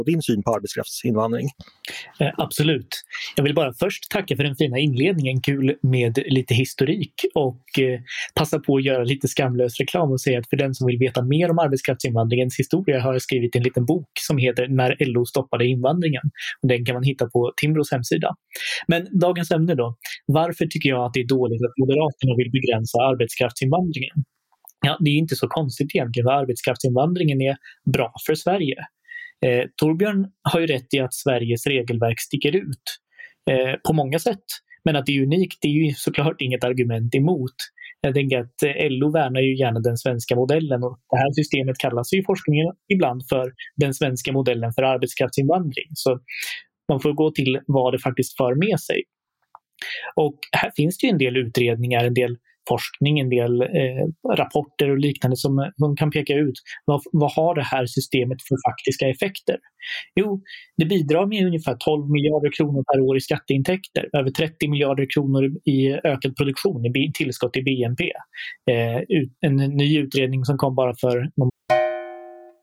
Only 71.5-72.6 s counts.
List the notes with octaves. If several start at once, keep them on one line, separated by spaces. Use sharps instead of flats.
F4 D#5 F#5 G5